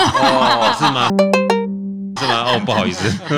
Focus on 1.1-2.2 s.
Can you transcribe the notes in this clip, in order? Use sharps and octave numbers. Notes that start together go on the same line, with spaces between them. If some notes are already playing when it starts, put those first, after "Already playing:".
Already playing: G3
D5
C5
A#4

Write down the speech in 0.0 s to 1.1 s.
哦，是吗？